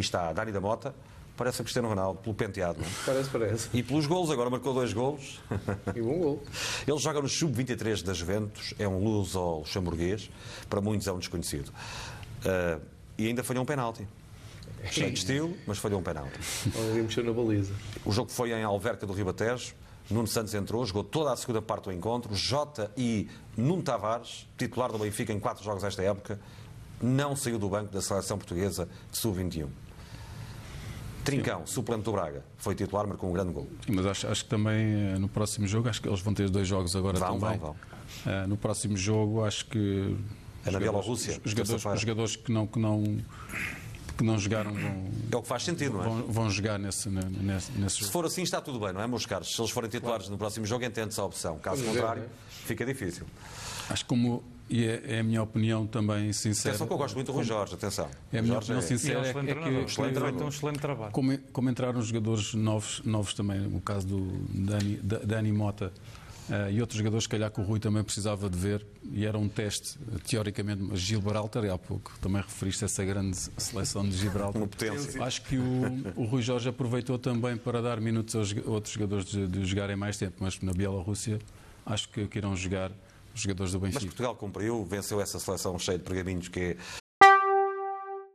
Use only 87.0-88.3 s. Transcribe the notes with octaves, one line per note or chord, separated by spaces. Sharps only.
G4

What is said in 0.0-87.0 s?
Aí está Dani da Mota, parece Cristiano Ronaldo, pelo penteado. Não? É? Parece, parece. E pelos golos, agora marcou dois golos. E um gol. Ele joga no Sub-23 das Juventus, é um luso-luxemburguês, para muitos é um desconhecido. Uh, e ainda falhou um penalti. Cheio de estilo, mas falhou um penalti. Ali mexeu na baliza. O jogo foi em Alverca do Ribatejo. Nuno Santos entrou, jogou toda a segunda parte do encontro. Jota e Nuno Tavares, titular do Benfica em quatro jogos esta época, não saiu do banco da seleção portuguesa de sub-21. Trincão, Sim. suplente do Braga, foi titular, marcou um grande gol. Sim, mas acho, acho, que também eh, no próximo jogo, acho que eles vão ter dois jogos agora vão, também. Vão, vão. Uh, no próximo jogo, acho que. É na Bielorrússia. Os jogadores, os jogadores que não. Que não que não jogaram vão, é o que faz sentido, não é? Vão, vão jogar nesse, nesse, nesse Se for assim, está tudo bem, não é, meus caros? Se eles forem titulares claro. no próximo jogo, entende-se a opção. Caso contrário, ver, é? fica difícil. Acho que como e é, é, a minha opinião também sincera. Atenção que eu gosto muito do Rui Jorge, atenção. É a minha opinião é... sincera é, é, que excelente um excelente trabalho. Como, como entraram jogadores novos, novos também, o caso do Dani, Dani Mota uh, e outros jogadores, se calhar que o Rui também precisava de ver, e era um teste, teoricamente, Gibraltar, e há pouco também referiste a essa grande seleção de Gibraltar. Potência. Acho que o, o Rui Jorge aproveitou também para dar minutos aos outros jogadores de, de jogarem mais tempo, mas na Bielorrússia acho que, que irão jogar os jogadores do Benfica. Mas Portugal cumpriu, venceu essa seleção cheia de pergaminhos que